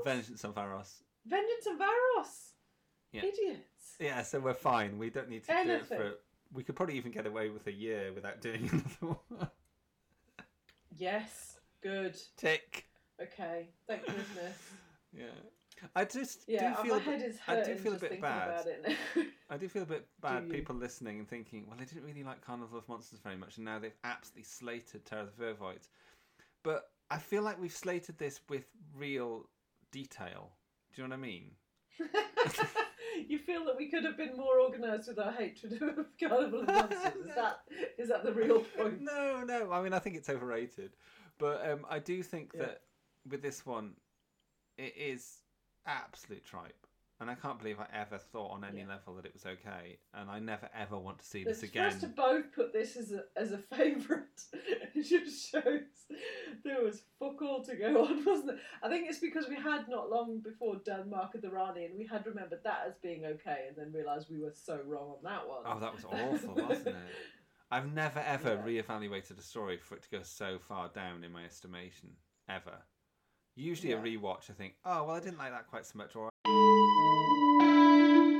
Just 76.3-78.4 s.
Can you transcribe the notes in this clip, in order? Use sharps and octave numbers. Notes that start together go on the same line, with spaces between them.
G#3 D#4 A4 B5
D#3 A3 D#4
D4
E4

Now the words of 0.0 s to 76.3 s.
Vengeance on Varos. Vengeance and Varos. Yeah. Idiots. Yeah, so we're fine. We don't need to do it for. We could probably even get away with a year without doing another one. Yes. Good. Tick. Okay. Thank goodness. Yeah. I just Yeah, do feel my a head bit, is I do feel a bit bad. about it now. I do feel a bit bad people listening and thinking, well, they didn't really like Carnival of Monsters very much, and now they've absolutely slated Terror of the Vervoids. But I feel like we've slated this with real detail. Do you know what I mean? you feel that we could have been more organised with our hatred of Carnival of Monsters. Is that is that the real point? No, no. I mean, I think it's overrated, but um, I do think Yeah. that with this one, it is absolute tripe, and I can't believe I ever thought on any level that it was okay, and I never ever want to see this It's for us to both put this as a as a favourite. it just shows there was fuck all to go on, wasn't it? I think it's because we had not long before done Mark of the Rani, and we had remembered that as being okay, and then realised we were so wrong on that one. Oh, that was awful, wasn't it? I've never ever Yeah. reevaluated a story for it to go so far down in my estimation ever. Usually, a rewatch, I think, oh well, I didn't like that quite so much, or